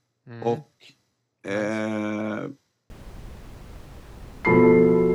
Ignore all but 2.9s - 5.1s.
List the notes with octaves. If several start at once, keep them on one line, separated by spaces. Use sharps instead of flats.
B2 F3 A4 B5 C7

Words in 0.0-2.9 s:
Mm. Och eh,